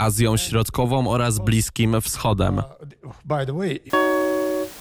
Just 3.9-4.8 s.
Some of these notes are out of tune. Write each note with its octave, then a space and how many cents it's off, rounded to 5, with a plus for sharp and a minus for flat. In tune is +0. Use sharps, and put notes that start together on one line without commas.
D#4 -5 F#4 +10 C#5 +20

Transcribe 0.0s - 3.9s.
Azją Środkową oraz Bliskim Wschodem. by the way,